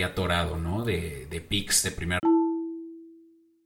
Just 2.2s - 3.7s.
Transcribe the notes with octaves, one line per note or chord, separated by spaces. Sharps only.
E4 A5